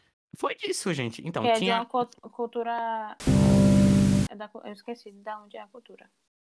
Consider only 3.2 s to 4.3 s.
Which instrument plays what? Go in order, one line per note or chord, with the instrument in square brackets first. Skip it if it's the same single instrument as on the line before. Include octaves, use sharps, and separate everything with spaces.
[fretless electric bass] G1 C2 C4 [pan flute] G3